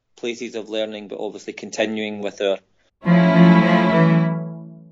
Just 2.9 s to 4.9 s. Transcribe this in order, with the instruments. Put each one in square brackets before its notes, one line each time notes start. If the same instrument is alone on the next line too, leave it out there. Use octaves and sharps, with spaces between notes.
[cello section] F3 [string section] F#3 A3 C#4 E4
[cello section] F3
F3
E3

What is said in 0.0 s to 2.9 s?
places of learning, but obviously continuing with our,